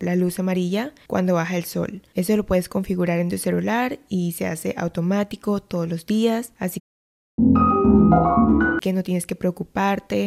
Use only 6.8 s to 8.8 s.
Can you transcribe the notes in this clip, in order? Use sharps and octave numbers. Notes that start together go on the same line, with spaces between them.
F1
D#6
G4
C#2
E3
F5
C#6
D2
E4
F#6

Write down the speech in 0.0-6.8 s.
la luz amarilla cuando baja el sol. Eso lo puedes configurar en tu celular y se hace automático todos los días, así